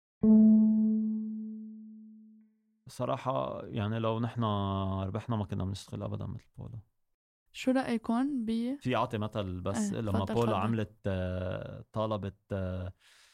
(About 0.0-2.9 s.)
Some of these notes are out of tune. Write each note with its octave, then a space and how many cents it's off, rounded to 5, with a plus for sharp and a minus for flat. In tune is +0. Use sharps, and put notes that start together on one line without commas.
A3 -20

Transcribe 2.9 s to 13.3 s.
صراحة يعني لو نحن ربحنا ما كنا بنشتغل ابدا مثل بولا. شو رأيكم ب في أعطي مثل بس إيه، لما بولا تفضل. عملت آه، طالبت آه،